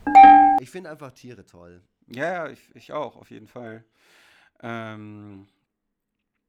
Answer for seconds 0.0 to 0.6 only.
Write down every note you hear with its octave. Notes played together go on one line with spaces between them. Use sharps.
D4
G5
D4